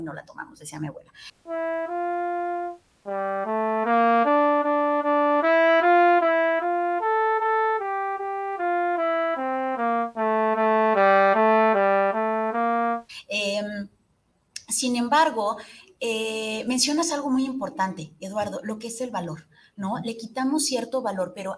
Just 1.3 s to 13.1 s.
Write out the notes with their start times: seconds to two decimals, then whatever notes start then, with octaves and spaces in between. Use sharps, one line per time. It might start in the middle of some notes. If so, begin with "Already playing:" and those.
1.48 E4
1.88 F4
3.06 G3
3.46 A3
3.85 A#3
4.25 D4
4.64 D4
5.03 D4
5.43 E4
5.82 F4
6.21 E4
6.61 F4
7.01 A4
7.40 A4
7.80 G4
8.19 G4
8.58 F4
8.97 E4
9.37 C4
9.77 A#3
10.17 A3
10.56 A3
10.95 G3
11.35 A3
11.74 G3
12.14 A3
12.53 A#3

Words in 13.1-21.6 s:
Em, sin embargo, eh, mencionas algo muy importante, Eduardo, lo que es el valor, ¿no? Le quitamos cierto valor, pero